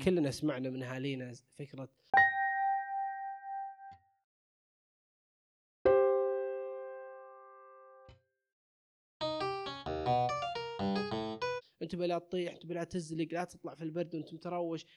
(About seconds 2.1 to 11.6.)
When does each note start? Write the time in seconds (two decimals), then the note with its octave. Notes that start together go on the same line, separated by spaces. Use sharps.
2.14 G5 A#6
5.85 G4 C5
9.21 D#4
9.41 G4
9.66 C#4
9.86 D#2
10.06 B2
10.29 D5
10.42 F5
10.55 A#4
10.79 G2
10.96 G#4
11.12 A2
11.42 B4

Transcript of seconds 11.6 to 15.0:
انتبه لا تطيح انتبه لا تزلق لا تطلع في البرد وانت متروش.